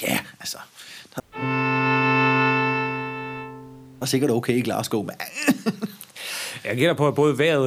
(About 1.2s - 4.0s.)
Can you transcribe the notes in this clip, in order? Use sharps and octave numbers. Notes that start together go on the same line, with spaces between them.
C3 A4